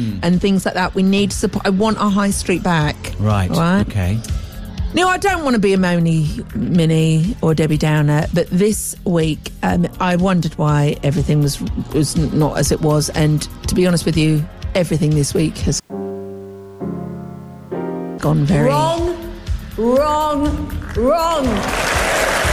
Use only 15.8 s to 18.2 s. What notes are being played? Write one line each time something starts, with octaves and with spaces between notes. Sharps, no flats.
G2 G3 C#4 G4
F2 C#3 F3 G#3 C#4
F3 C4 D#4 G4 A#4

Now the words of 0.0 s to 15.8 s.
and things like that. We need support. I want our high street back. Right. Right. Okay. No, I don't want to be a Moni Mini or Debbie Downer, but this week um, I wondered why everything was was not as it was, and to be honest with you, everything this week has